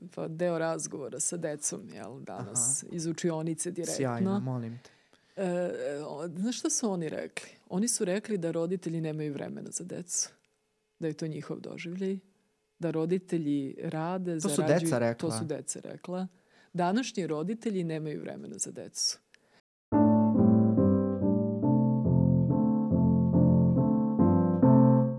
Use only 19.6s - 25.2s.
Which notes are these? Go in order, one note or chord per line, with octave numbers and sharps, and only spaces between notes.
A2 A3 D4
A2 G3 C4
G2 G3 C4
A2 G3 D4
C3 A3 D4
F2 C3 A3
D3 A3 C4
F2 C3 A3
F2 C3 A3 D4
D3 A3 C4
G2 F3 C4
C3 A3 C4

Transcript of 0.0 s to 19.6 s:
pa deo razgovora sa decom, jel, danas, Aha. iz učionice direktno. Sjajno, molim te. E, znaš šta su oni rekli? Oni su rekli da roditelji nemaju vremena za decu. Da je to njihov doživljaj. Da roditelji rade, to zarađuju. To su deca rekla. To su deca rekla. Današnji roditelji nemaju vremena za decu.